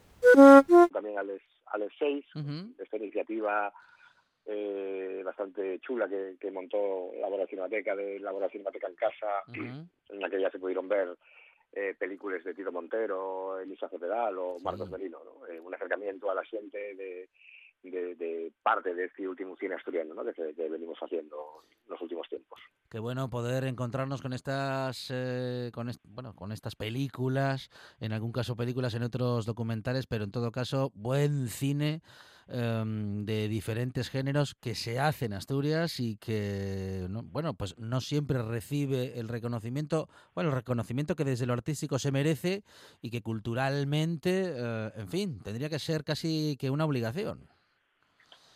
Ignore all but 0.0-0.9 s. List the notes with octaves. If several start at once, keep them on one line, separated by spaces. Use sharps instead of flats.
B4
C#4
F4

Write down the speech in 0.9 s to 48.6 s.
también a las, a las 6. Esta iniciativa eh, bastante chula que, que montó Laboral Cinemateca, de Laboral Cinemateca en Casa, en la que ya se pudieron ver eh, películas de Tito Montero, Elisa Cepedal o Marcos Merino, eh, un acercamiento a la gente de, de, parte de este último cine asturiano ¿no? que, venimos haciendo en los últimos tiempos. Qué bueno poder encontrarnos con estas eh, con bueno con estas películas, en algún caso películas, en otros documentales, pero en todo caso buen cine em, de diferentes géneros que se hace en Asturias y que bueno pues no siempre recibe el reconocimiento, bueno el reconocimiento que desde lo artístico se merece y que culturalmente, eh, en fin, tendría que ser casi que una obligación.